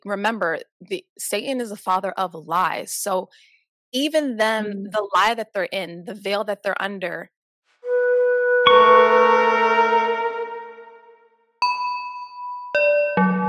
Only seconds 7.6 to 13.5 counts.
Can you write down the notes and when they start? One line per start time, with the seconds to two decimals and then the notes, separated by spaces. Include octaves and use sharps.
7.84 B4
8.67 A3 A#4 C#6
11.62 B5
12.75 D5
13.17 F#3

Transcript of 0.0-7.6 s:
remember, the Satan is the father of lies. So even them, Mm. the lie that they're in, the veil that they're under,